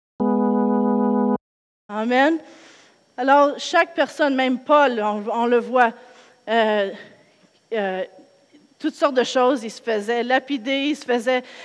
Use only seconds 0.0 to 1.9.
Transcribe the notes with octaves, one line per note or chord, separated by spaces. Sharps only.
G#3 B3